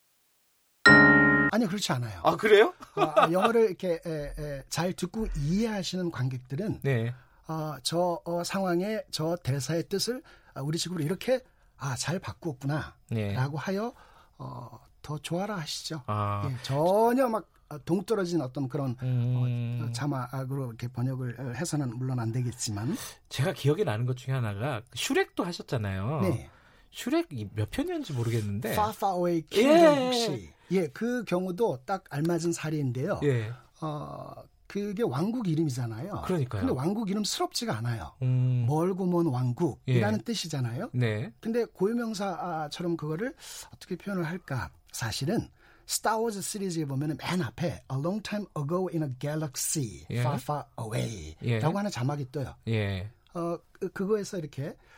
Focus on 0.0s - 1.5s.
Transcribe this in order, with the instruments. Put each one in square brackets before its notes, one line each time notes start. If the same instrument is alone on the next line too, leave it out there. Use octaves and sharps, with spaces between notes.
[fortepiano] D2 G#3 C#4 [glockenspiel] F6 A#6